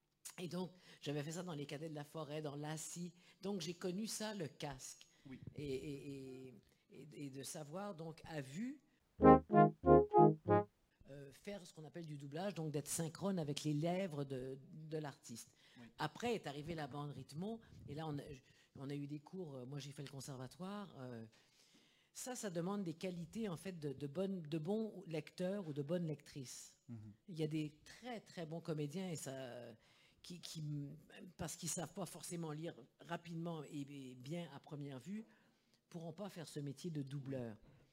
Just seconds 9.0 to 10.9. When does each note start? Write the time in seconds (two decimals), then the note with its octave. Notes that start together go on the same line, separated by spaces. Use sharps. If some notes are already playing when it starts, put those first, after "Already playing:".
9.21 D#2 D#3 G#3 C4
9.52 D#3 G#3 F4
9.83 D#2 D#3 C4 F4 G#4
10.14 D#3 G#3 F4 G#4
10.45 G#2 F3 G#3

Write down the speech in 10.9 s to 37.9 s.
euh, faire ce qu'on appelle du doublage, donc d'être synchrone avec les lèvres de, l'artiste. Après est arrivée la bande rythmo, et là, on a, eu des cours, euh, moi j'ai fait le conservatoire, euh, ça, ça demande des qualités en fait de, de bons lecteurs ou de bonnes lectrices. Mhm. Il y a des très très bons comédiens et ça, qui, parce qu'ils savent pas forcément lire rapidement et, bien à première vue, pourront pas faire ce métier de doubleur.